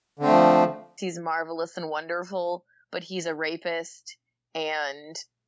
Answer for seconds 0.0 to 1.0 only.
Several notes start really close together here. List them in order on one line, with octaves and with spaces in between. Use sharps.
D3 C4 A3 F3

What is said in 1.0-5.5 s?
he's marvelous and wonderful, but he's a rapist and